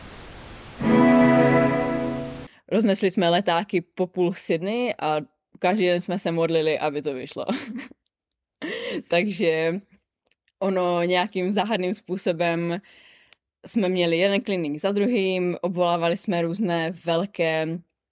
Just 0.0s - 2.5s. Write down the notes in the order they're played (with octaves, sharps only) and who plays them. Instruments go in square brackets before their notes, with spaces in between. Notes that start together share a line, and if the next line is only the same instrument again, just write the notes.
[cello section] C#3 E3 B3 E4